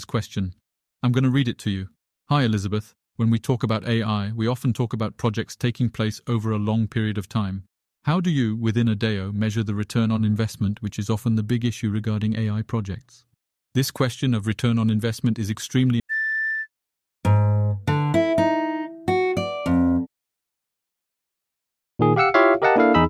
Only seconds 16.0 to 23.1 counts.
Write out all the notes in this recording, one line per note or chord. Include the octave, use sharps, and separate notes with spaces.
A6
G#2
D3
E4
D#4
F#4
D5
F2
A#2 D#3 G#4
G4 F5 F#5 E6 C#7
E4 F4 G4 C#5 E5 F5
G4 A#4 D#5 F5 F#5 A5
A#3 D4 E4 A4 F5
E2 D#4 G#4 B5 E6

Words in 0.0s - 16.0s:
question. I'm going to read it to you. Hi, Elizabeth. When we talk about AI, we often talk about projects taking place over a long period of time. How do you, within a Adeo, measure the return on investment, which is often the big issue regarding AI projects? This question of return on investment is extremely